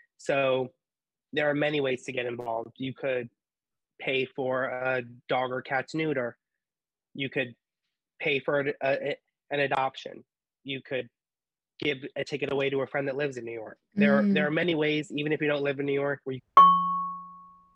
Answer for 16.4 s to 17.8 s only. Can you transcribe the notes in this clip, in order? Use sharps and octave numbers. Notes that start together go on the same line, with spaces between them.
C#6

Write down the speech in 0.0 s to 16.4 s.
So there are many ways to get involved. You could pay for a dog or cat's neuter. You could pay for a, a, an adoption. You could give a ticket away to a friend that lives in New York. There, Mm. are, there are many ways, even if you don't live in New York, where you